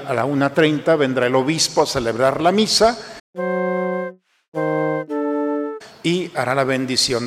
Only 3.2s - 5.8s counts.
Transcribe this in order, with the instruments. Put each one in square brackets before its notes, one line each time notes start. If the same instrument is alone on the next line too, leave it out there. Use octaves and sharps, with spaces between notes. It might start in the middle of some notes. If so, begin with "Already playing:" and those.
[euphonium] F#3 [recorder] C5
[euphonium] D#3 [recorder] C5
[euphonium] D4 [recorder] A4